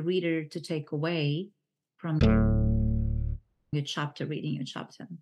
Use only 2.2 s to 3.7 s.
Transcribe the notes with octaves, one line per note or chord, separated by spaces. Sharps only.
D1 A2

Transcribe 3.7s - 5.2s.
your chapter reading your chapter